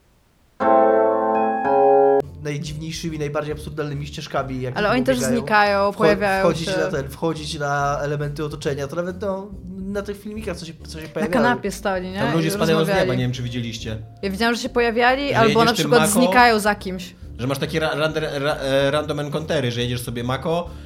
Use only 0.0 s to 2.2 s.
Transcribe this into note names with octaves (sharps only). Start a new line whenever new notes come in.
A2 A3 C4
G#5
C#3 G5 G#5